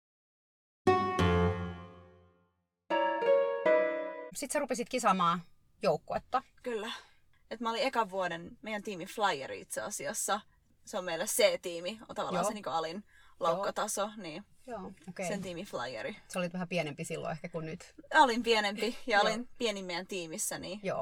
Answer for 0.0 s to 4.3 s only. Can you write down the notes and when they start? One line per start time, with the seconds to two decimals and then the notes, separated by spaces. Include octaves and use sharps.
0.87 F#4
1.19 F2
2.90 E4 C#5 D5 A#5
3.22 A#4 C#5
3.65 D4 E4 B4 D#5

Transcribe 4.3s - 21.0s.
Sitten sä rupesit kisaamaan joukkuetta. Kyllä. Et mä olin ekan vuoden meidän tiimi Flyeri itse asiassa. Se on meillä C-tiimi, on tavallaan Joo. se niin alin laukkataso, niin Joo, okay. sen tiimi Flyeri. Se oli vähän pienempi silloin ehkä kuin nyt. Olin pienempi ja olin pienin meidän tiimissä, niin Joo.